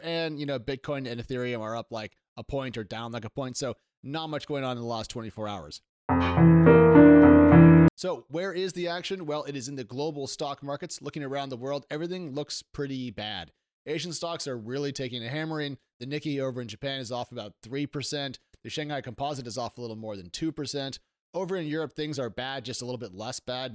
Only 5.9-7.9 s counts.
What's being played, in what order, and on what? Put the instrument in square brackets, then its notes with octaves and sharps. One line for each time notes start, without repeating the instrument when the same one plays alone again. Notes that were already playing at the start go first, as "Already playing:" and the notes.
[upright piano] F2
E3
A#3
D4
F2
E3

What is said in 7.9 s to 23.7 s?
So, where is the action? Well, it is in the global stock markets. Looking around the world, everything looks pretty bad. Asian stocks are really taking a hammering. The Nikkei over in Japan is off about 3%. The Shanghai Composite is off a little more than 2%. Over in Europe, things are bad, just a little bit less bad.